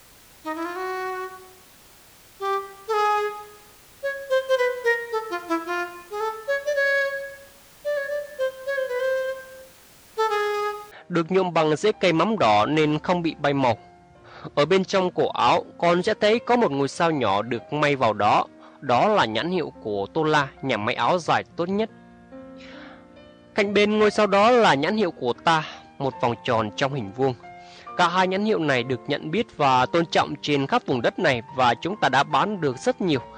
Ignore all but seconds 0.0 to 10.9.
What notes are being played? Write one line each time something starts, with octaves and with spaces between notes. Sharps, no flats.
D#4
E4
F4
F#4
G4
A4
G#4
C#5
C5
C5
B4
A#4
A4
F4
E4
F4
G#4
A4
C#5
D5
C#5
D5
C#5
D5
C5
C#5
C5
B4
C5
A4
G#4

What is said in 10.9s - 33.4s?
được nhuộm bằng rễ cây mắm đỏ nên không bị bay màu. Ở bên trong cổ áo, con sẽ thấy có một ngôi sao nhỏ được may vào đó. Đó là nhãn hiệu của Tola, nhà máy áo dài tốt nhất. Cạnh bên ngôi sao đó là nhãn hiệu của ta, một vòng tròn trong hình vuông. Cả hai nhãn hiệu này được nhận biết và tôn trọng trên khắp vùng đất này và chúng ta đã bán được rất nhiều,